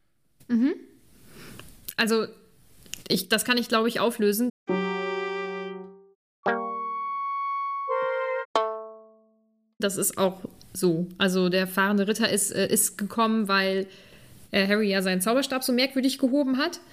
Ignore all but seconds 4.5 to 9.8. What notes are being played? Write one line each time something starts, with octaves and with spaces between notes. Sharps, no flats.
F#3 G4
G3 A#3 C#6
A#4 C5 C6
A3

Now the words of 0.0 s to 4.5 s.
Mhm. Also, ich, das kann ich, glaube ich, auflösen.